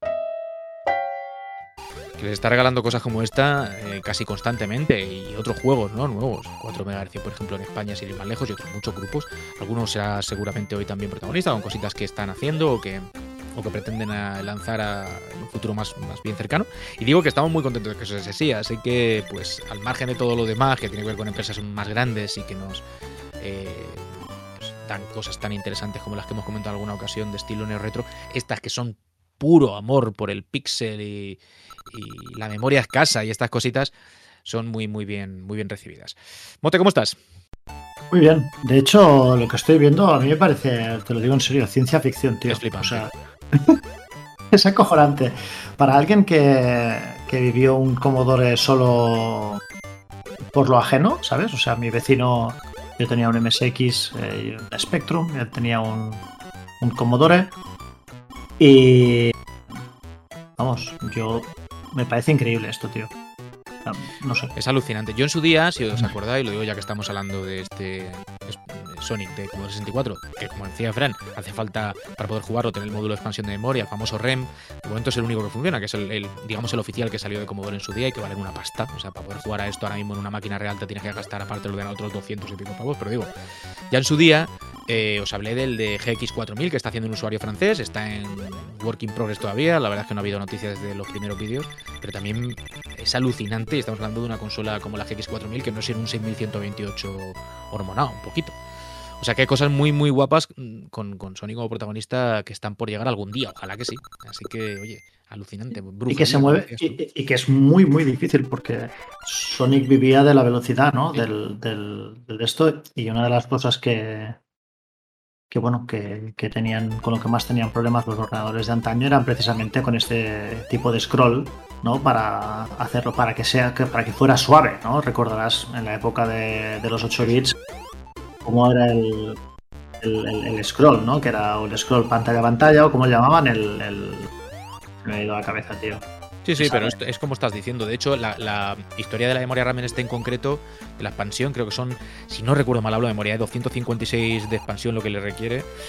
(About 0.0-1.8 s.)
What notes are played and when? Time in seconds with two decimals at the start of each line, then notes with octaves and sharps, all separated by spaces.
0.02 D#5 E5
0.87 C#5 F5 G5 B6